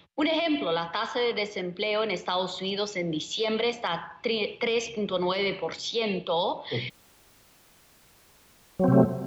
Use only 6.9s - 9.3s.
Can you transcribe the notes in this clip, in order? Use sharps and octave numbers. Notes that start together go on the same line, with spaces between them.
C3 F#3 A3 C4